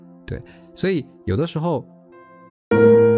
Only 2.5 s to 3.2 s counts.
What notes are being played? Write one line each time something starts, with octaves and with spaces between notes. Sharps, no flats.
A2 A#4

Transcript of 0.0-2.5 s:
对，所以有的时候，